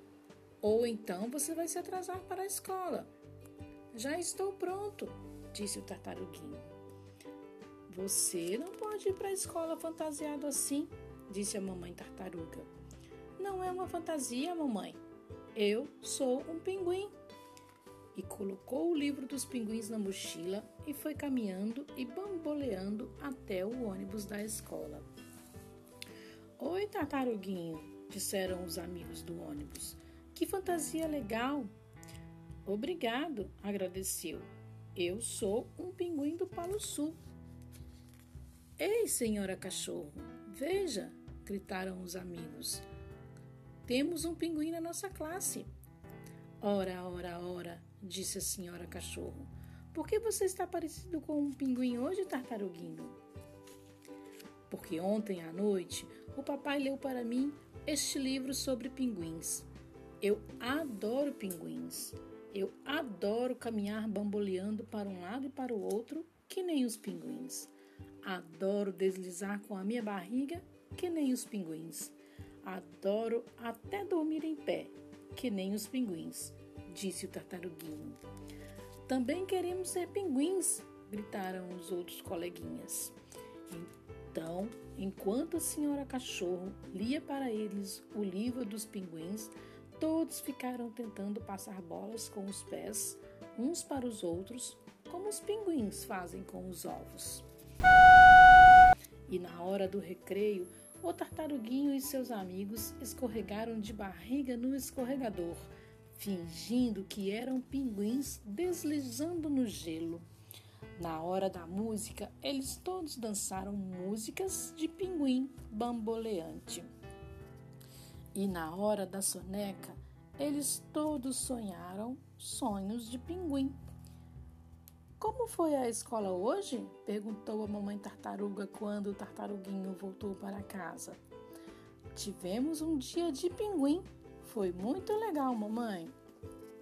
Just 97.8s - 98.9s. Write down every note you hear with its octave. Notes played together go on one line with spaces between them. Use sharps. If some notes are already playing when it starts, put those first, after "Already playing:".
F#5